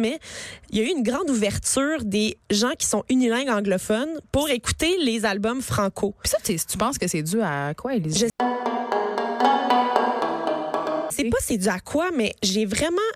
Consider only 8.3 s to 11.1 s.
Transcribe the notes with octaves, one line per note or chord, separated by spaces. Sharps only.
B3
A#3
G#3
A#3
B3
C#4
B3
A#3
E3
D#3
E3
D#3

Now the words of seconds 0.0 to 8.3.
mais il y a eu une grande ouverture des gens qui sont unilingues anglophones pour écouter les albums franco. Puis ça, tu penses que c'est dû à quoi, Elisabeth?